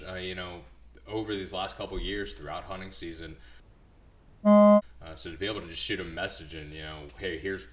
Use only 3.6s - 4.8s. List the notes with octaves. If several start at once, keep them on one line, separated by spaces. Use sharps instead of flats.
G#3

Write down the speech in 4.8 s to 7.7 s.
Uh, so to be able to just shoot a message and you know, hey, here's